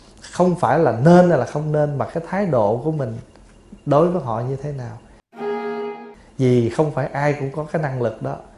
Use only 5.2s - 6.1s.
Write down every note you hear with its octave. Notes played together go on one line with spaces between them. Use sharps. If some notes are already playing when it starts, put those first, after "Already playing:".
A#3 G#4